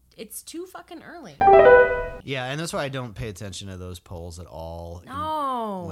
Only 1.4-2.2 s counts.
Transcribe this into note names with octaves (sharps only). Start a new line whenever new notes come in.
G5
G4
E5
D#5
B4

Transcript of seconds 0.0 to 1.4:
it's too fucking early.